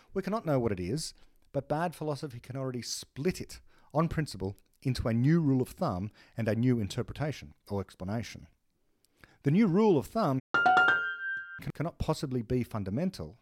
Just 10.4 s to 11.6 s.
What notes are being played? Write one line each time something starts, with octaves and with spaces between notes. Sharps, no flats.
F6
F#5
F6
G6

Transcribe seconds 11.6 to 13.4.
cannot possibly be fundamental.